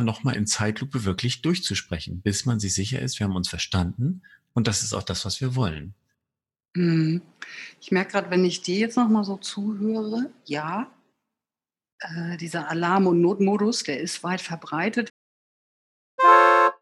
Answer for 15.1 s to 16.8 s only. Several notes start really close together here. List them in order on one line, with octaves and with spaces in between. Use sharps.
C5 F4 A4 C#5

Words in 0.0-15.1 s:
nochmal in Zeitlupe wirklich durchzusprechen, bis man sich sicher ist, wir haben uns verstanden und das ist auch das, was wir wollen. Mhm. Ich merke gerade, wenn ich dir jetzt nochmal so zuhöre, ja, äh, dieser Alarm- und Notmodus, der ist weit verbreitet.